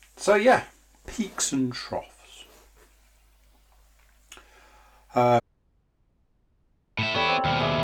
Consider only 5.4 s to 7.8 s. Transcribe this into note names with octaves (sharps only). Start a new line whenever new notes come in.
A2 E5
G3 B3 E4 A4 C#5
C4 D5
D#2 B2 F5
G#4 E5 D6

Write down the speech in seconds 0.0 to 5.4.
so yeah, peaks and troughs. Uh,